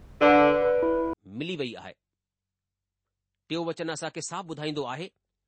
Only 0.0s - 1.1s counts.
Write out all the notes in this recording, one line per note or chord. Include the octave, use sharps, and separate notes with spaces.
D3 B4
B4
B4
E4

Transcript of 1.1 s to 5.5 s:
मिली वई आहे टियों वचनु असांखे सा ॿुधाईंदो आहे